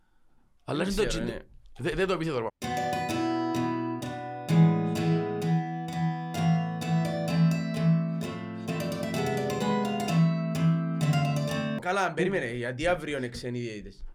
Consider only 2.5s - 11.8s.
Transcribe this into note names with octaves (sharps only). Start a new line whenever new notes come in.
B2 B3 C5
D5
B4
B2 B3 E4
B2 B3
B2 B3 D4
A2 E3 G#3 B3
A2 E3 G#3 B3 E4
E3 B3
E3 B3
A2 E3 B3 F5
A2 E3 B3 E5
D5
E3 A3 C4 E5
E5
E3 A3 C4
A2 F3 A3 C4
A2 F3 A3 C4 E5
D5
D5
E5
C3 G#3 B3 E5
E5
D5
C5
C3 G#3 B3 B4
F5
F5
E3 A3 C4 E5
E3 A3 C4
D3 A3 C4 E5
F5
E5
D5
D3 A3 C4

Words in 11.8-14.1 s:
Καλά, περίμενε, γιατί αύριο είναι ξένοι διαιτητές.